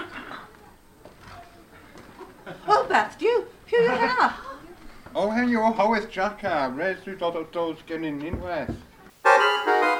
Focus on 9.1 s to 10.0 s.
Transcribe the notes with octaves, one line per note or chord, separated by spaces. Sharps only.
G4 A#4 C5 C#5 G#5 A5
G#4 B5 F6
D#4 F#4 G#4 A#4
B4 F5 C6 D#6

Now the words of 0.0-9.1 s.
O, Beth, diw, pwy yw hynna? O, hei o, howeth Jaca, res dwi'n dod o dos gen i'n unwaith.